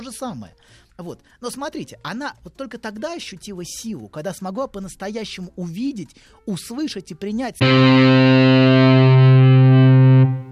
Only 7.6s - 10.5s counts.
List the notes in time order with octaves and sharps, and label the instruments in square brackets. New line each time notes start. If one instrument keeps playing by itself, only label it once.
[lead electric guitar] C3 C4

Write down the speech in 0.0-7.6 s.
же самое. Вот. Но смотрите, она вот только тогда ощутила силу, когда смогла по-настоящему увидеть, услышать и принять